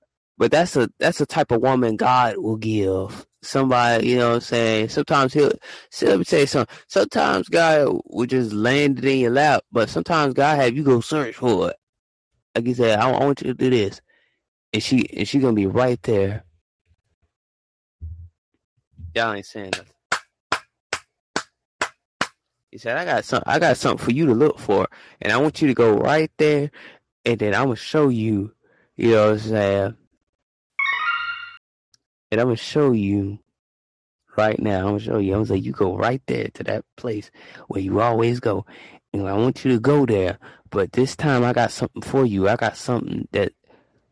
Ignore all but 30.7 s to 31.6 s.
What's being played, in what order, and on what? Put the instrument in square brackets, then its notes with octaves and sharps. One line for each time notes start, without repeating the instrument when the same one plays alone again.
[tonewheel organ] C#6
A#6
B5
D#6
F6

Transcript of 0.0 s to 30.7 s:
but that's a that's a type of woman God will give somebody. You know, what I'm saying sometimes he'll. See, let me tell you something. Sometimes God will just land it in your lap, but sometimes God have you go search for it. Like he said, I, I want you to do this, and she and she gonna be right there. Y'all ain't saying nothing. He said, I got some I got something for you to look for. And I want you to go right there and then I'm gonna show you, you know what I'm saying?